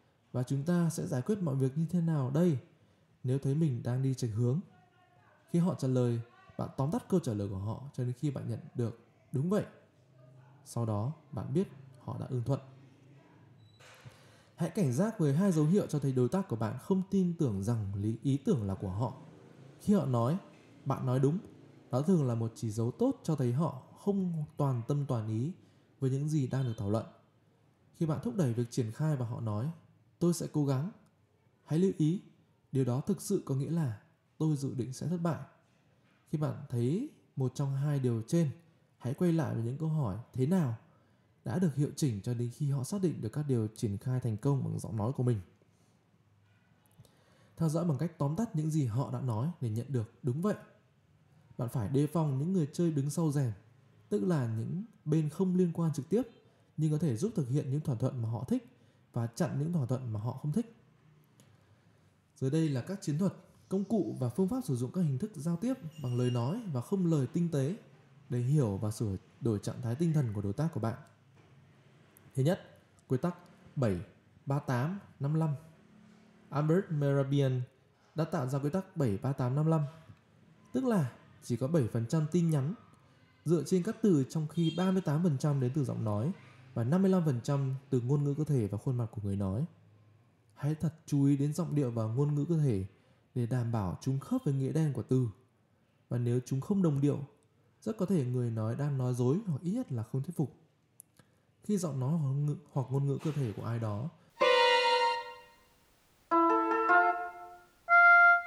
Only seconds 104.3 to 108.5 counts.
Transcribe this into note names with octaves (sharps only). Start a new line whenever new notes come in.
B4 C5 D5 A#5 C6 F6
E4
A4
A4
F4
F5